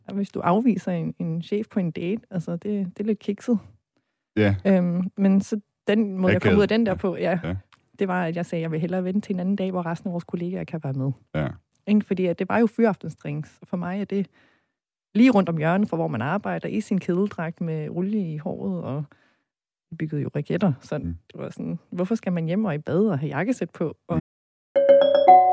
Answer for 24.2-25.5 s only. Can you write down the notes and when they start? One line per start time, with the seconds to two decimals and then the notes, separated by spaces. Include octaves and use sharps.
24.76 C#5
24.89 C#5
25.01 D5
25.15 D5
25.27 F#4 C#5 F#5